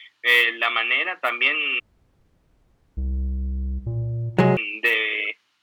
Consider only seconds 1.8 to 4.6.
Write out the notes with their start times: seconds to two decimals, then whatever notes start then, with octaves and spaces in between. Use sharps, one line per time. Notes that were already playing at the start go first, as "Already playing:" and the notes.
2.97 C2
3.86 A#2
4.38 C3 F#3 G#3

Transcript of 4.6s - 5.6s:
de